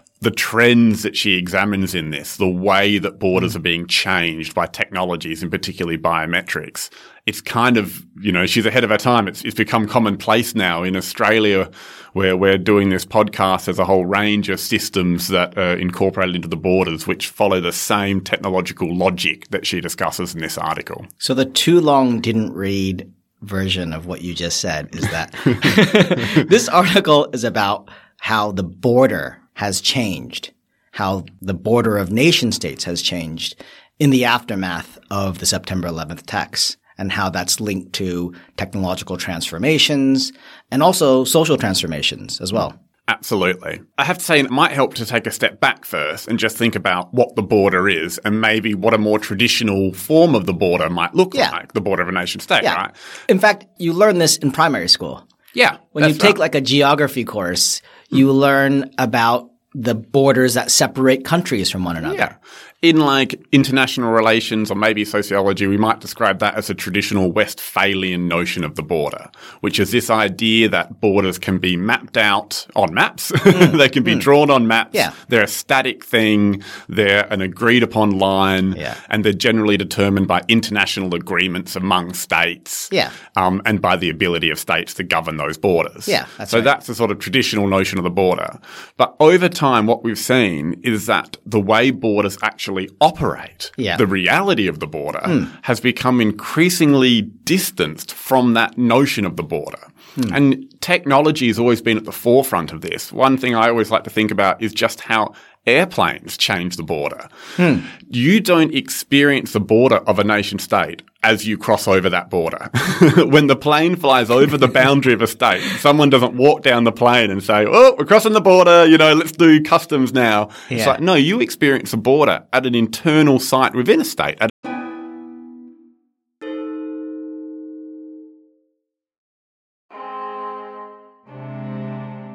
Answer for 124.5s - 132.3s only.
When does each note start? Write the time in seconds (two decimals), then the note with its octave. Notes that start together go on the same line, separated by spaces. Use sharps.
124.64 B3 D4 E4 G5 G#5
126.41 D#4 A4 C5
129.90 G#3 C4
131.27 C3 G#3 D4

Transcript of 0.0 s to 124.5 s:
the trends that she examines in this, the way that borders mm. are being changed by technologies and particularly biometrics, it's kind of, you know, she's ahead of her time. It's, it's become commonplace now in Australia where we're doing this podcast. There's a whole range of systems that are incorporated into the borders, which follow the same technological logic that she discusses in this article. So the too long didn't read version of what you just said is that this article is about how the border has changed, how the border of nation states has changed in the aftermath of the September 11th attacks and how that's linked to technological transformations and also social transformations as well. Absolutely. I have to say, it might help to take a step back first and just think about what the border is and maybe what a more traditional form of the border might look yeah. like, the border of a nation state, yeah. right? In fact, you learn this in primary school. Yeah. When you take like a geography course, you learn about the borders that separate countries from one another. Yeah in like international relations or maybe sociology, we might describe that as a traditional Westphalian notion of the border, which is this idea that borders can be mapped out on maps. Mm. they can be mm. drawn on maps. Yeah. They're a static thing. They're an agreed upon line. Yeah. And they're generally determined by international agreements among states. Yeah. Um, and by the ability of states to govern those borders. Yeah. That's so right. that's the sort of traditional notion of the border. But over time, what we've seen is that the way borders actually actually operate, yeah. the reality of the border, mm. has become increasingly distanced from that notion of the border. Mm. And technology has always been at the forefront of this. One thing I always like to think about is just how airplanes change the border. Hmm. You don't experience the border of a nation state as you cross over that border. when the plane flies over the boundary of a state, someone doesn't walk down the plane and say, Oh, we're crossing the border, you know, let's do customs now. Yeah. It's like, no, you experience a border at an internal site within a state, at